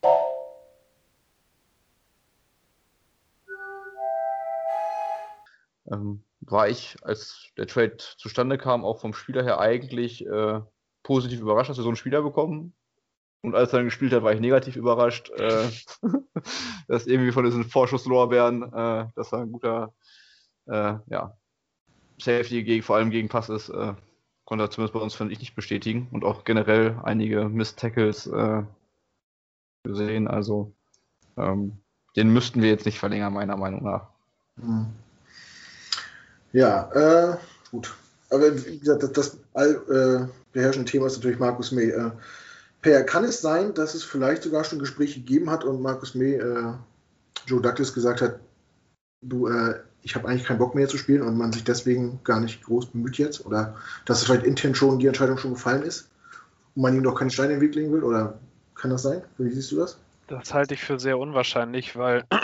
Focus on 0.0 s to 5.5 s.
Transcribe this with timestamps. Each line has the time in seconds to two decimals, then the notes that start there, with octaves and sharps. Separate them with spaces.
0.03 C5 D5 E5 F#5 A5 A#5
3.48 G4 F#6
3.95 E5 G5
4.69 G#5